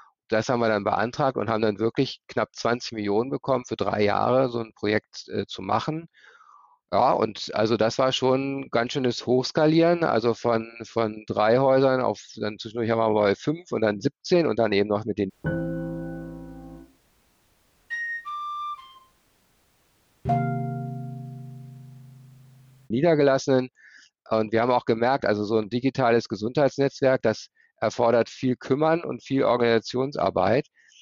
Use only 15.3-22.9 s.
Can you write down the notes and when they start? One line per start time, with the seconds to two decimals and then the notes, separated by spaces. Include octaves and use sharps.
15.44 A1 C4 F#6
17.90 A#6
18.25 D6
18.78 C6
20.25 C3 D#3 A#3 F5